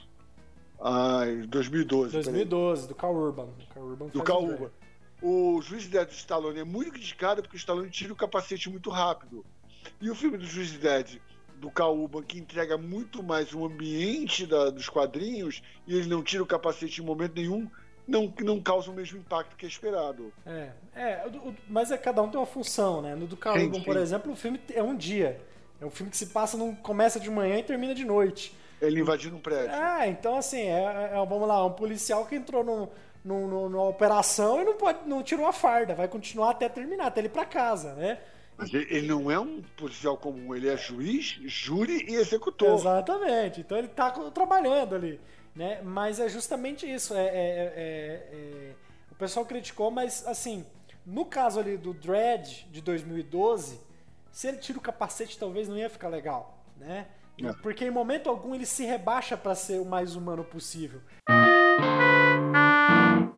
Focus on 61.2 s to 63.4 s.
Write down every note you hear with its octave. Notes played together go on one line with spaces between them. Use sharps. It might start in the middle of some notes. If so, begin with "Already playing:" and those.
A#2 D#5
F4
D3 C5
B4
D4
F#2 E3 A#3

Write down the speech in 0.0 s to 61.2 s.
Ah, 2012. 2012, do Carl Urban. Carl Urban do Carl Urban. O Juiz de Dead do Stallone é muito criticado porque o Stallone tira o capacete muito rápido. E o filme do Juiz de Dead do Carl Urban, que entrega muito mais o ambiente da, dos quadrinhos, e ele não tira o capacete em momento nenhum, não, não causa o mesmo impacto que é esperado. É, é mas é, cada um tem uma função, né? No do Carl Urban, por exemplo, o filme é um dia. É um filme que se passa, num, começa de manhã e termina de noite. Ele invadindo um prédio. É, então assim, é, é, vamos lá, um policial que entrou no, no, no, numa operação e não, pode, não tirou a farda, vai continuar até terminar, até ele ir pra casa, né? Mas ele não é um policial comum, ele é juiz, júri e executor. Exatamente, então ele tá trabalhando ali, né? Mas é justamente isso, é, é, é, é o pessoal criticou, mas assim, no caso ali do Dredd de 2012, se ele tira o capacete talvez não ia ficar legal, né? É. Porque em momento algum ele se rebaixa para ser o mais humano possível.